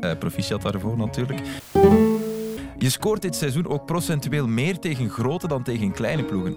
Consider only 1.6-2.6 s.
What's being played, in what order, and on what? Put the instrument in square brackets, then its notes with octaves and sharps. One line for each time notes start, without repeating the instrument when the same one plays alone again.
[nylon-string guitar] G4
G3
A3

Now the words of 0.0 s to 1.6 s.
Uh, proficiat daarvoor natuurlijk.